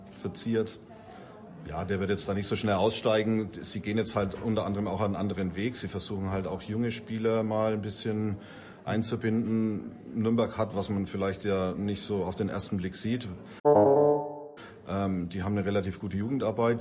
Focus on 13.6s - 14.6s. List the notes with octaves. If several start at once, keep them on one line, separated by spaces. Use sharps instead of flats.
D3
G#2
C#3
D3